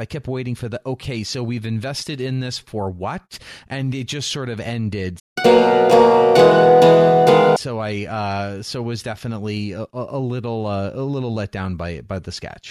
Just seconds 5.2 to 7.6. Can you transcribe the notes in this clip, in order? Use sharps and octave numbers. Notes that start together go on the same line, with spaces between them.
F#5
B2 F#3 A#3 F5
B2 F#3 A#3
E3 G#3 B3 F#5
E3 G#3 B3
D#3 G#3 B3 F5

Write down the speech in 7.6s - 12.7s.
So I uh, so was definitely a, a little uh, a little let down by by the sketch.